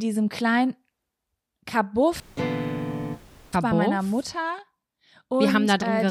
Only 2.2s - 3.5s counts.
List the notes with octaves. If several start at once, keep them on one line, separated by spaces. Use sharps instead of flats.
A#2 D3 E3 B3 F5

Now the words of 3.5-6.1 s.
bei Kabuff? meiner Mutter. Und, Wir haben da drin äh,